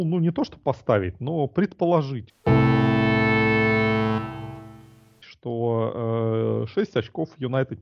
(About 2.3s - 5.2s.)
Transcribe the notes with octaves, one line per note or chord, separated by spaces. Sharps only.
C2 A2 A4